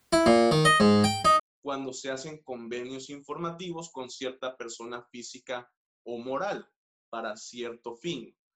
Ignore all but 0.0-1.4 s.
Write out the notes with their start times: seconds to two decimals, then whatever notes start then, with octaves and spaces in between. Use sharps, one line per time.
0.13 E4
0.26 A#2
0.51 D#3
0.65 D#5
0.80 G#2
1.04 G5
1.25 D#4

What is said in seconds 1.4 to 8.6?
cuando se hacen convenios informativos con cierta persona física o moral para cierto fin.